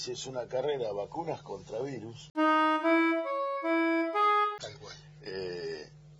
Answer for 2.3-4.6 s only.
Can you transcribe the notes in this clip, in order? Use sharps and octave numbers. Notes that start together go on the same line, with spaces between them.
D#4
E4
C#5
E4
G#4